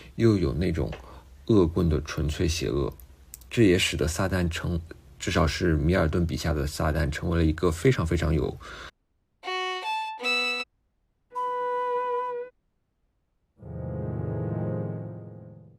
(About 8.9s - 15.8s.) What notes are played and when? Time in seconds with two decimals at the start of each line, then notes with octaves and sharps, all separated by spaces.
9.43 F#4
9.84 A5
10.19 B3 E6
11.36 B4 B5
13.59 E2 A2 C3 D#3 F3 G#3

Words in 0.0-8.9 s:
又有那种恶棍的纯粹邪恶，这也使得撒旦成。至少是米尔顿笔下的撒旦成为了一个非常非常有